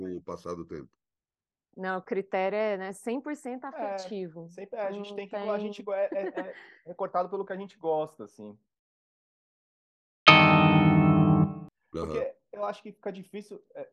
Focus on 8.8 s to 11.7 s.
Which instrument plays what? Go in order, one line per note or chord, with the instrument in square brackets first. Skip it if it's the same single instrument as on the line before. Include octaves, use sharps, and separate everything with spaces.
[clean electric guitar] E2 G2 D3 D#3 A4 D#5